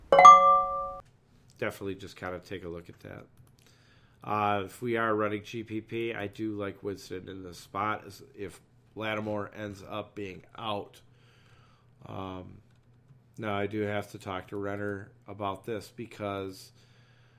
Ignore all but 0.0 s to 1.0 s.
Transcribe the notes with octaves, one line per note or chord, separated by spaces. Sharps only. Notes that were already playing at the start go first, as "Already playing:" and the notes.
C#5
F#5
D6